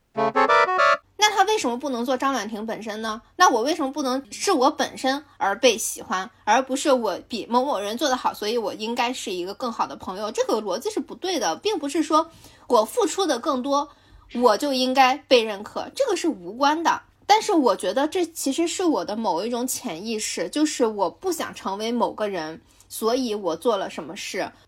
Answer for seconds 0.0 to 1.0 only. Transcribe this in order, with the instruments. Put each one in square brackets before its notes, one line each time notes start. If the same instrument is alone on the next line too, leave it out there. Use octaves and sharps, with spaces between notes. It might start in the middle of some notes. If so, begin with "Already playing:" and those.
[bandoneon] C#3 A3
C4 G#4 A4 C#5
A#4 B4 D5 E5 D6
F#4
C#5 D5 E5 D#6 F6